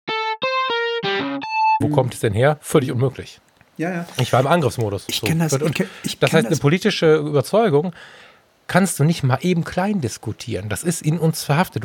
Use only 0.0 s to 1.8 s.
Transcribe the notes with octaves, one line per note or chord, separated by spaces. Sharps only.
A4
C5
A#4
G3
C#3
A5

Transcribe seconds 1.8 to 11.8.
Wo mhm. kommt es denn her? Völlig unmöglich. Ja, ja. Ich war im Angriffsmodus. Ich so. kenne das. Und ich, ich das heißt, das. eine politische Überzeugung kannst du nicht mal eben klein diskutieren. Das ist in uns verhaftet.